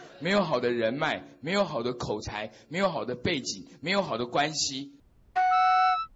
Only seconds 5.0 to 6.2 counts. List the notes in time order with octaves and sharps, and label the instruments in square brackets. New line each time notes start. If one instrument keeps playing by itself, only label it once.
[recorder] F#5
[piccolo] E6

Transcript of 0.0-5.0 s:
没有好的人脉，没有好的口才，没有好的背景，没有好的关系。